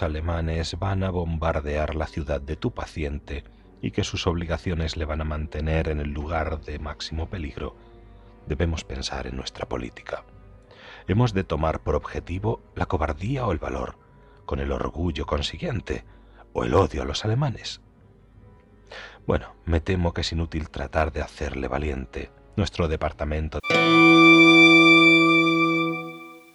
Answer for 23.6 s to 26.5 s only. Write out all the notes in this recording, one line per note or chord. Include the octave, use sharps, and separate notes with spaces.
E3 B3 D6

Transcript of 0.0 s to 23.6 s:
alemanes van a bombardear la ciudad de tu paciente y que sus obligaciones le van a mantener en el lugar de máximo peligro, debemos pensar en nuestra política. Hemos de tomar por objetivo la cobardía o el valor, con el orgullo consiguiente, o el odio a los alemanes. Bueno, me temo que es inútil tratar de hacerle valiente. Nuestro departamento